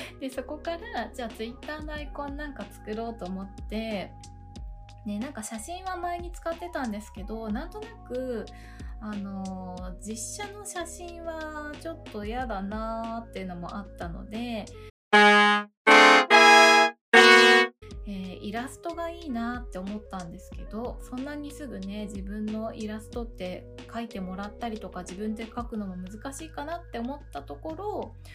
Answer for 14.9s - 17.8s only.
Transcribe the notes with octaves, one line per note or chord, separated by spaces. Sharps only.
G#3
A3 C4 D4 F4 G#4
A#3 E4 G#4 E5 G#5
A#3 B3 F#4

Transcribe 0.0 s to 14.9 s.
でそこからじゃあ Twitter のアイコンなんか作ろうと思って ねなんか写真は前に使ってたんですけどなんとなくあの実写の写真はちょっと嫌だなーっていうのもあったので、